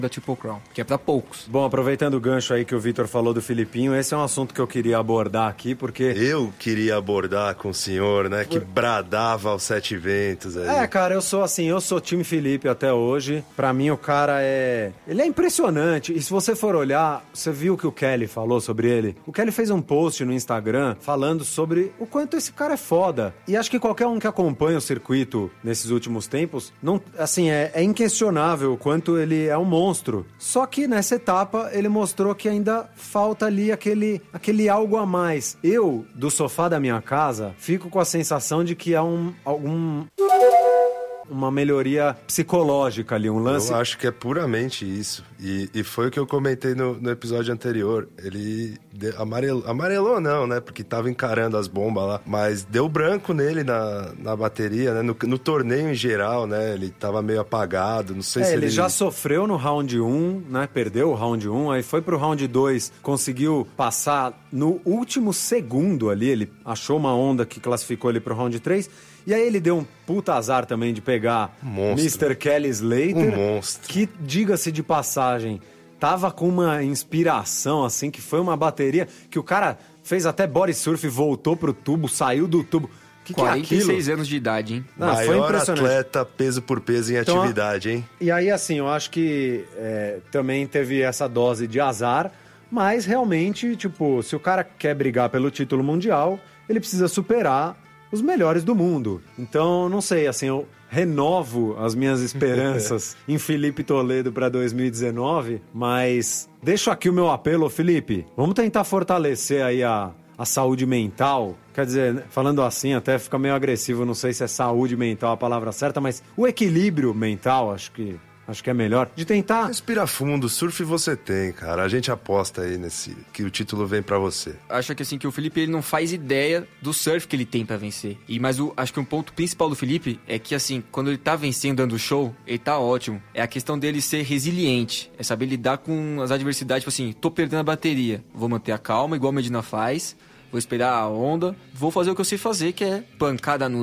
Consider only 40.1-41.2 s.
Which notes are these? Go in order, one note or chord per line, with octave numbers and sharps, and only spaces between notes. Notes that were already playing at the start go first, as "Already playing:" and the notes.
G4
F#5
B4
F5
B4